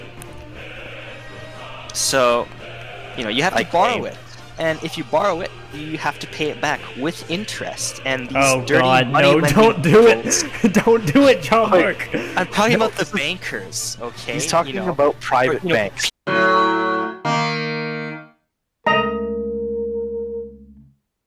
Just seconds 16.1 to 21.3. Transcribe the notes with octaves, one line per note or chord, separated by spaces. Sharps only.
A2 F#3
D#3 A#3
C#2 A3 A#4 D#5 A#5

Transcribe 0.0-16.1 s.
so, you know, you have to I borrow claim. it, and if you borrow it, you have to pay it back with interest. And these oh dirty god, money no, don't do peoples- it! don't do it, John Mark! I'm talking No, about the bankers, okay? He's talking you know, about private you know, banks.